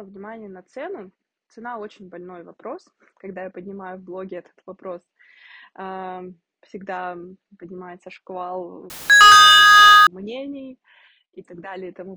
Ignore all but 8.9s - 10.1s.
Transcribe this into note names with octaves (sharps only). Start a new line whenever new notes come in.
G#6
D#6
G6